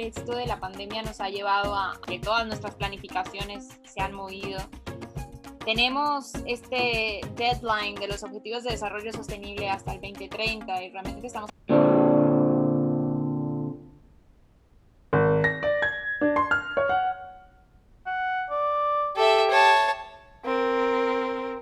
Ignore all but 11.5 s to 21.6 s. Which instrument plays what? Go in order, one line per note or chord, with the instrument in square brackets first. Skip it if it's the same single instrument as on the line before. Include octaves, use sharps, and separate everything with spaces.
[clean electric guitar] A#2 D3 C4 D4
[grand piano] G#1
A#6
D5
G#6
D4
C6
F6
C#5
F#5
[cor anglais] F#5
D5
[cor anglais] G4 [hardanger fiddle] A4 E5
[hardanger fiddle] C#5 A5
[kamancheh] C4 A#4